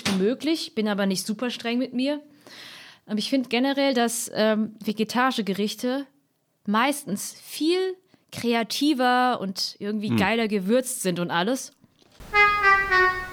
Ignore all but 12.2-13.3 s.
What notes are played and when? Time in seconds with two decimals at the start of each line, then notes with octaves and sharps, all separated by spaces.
12.34 G#4
12.63 G4
12.91 F#4